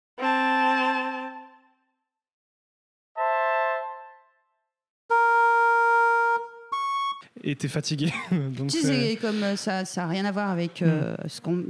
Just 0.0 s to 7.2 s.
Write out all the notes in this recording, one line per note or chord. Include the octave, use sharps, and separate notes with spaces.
C4 A5
C5 E5 A5
A#4
C#6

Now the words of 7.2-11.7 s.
et t'es fatigué. Donc, Tu sais, comme euh, ça, ça n'a rien à voir avec euh, ce qu'on,